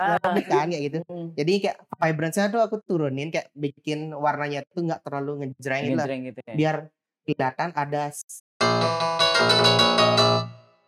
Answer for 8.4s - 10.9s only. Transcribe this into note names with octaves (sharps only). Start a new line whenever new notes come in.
A#1 C5 D5
E3
E3
E3 B4 C#5
A#1 A#4 C5
A4 B4
A#1
B4 C#5
A#1 B4 C#5
A#1 C#5 D#5
A#1 D5 E5